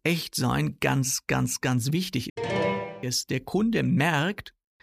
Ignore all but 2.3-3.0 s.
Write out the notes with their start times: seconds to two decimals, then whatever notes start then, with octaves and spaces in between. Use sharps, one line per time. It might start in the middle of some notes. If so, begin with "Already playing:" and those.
2.37 A#3
2.44 F3
2.50 G3
2.56 E3
2.62 G3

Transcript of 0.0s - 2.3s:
Echtsein ganz, ganz, ganz wichtig